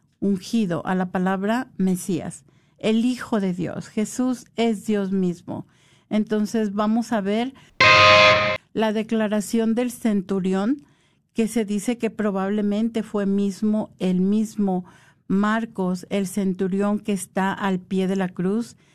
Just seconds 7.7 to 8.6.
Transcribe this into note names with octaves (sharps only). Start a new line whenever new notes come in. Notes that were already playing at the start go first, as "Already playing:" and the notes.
C5 D#5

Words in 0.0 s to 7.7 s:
ungido, a la palabra Mesías, el Hijo de Dios. Jesús es Dios mismo. Entonces, vamos a ver